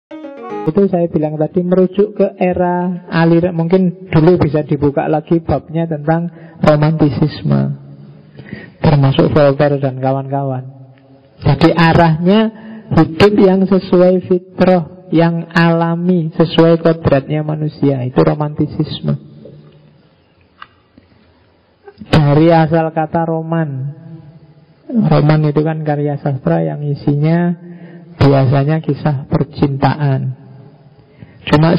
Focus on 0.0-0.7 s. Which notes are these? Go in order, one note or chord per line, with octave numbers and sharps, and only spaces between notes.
D#4
C#4
A#3
F#4
D#3 G#3 G#4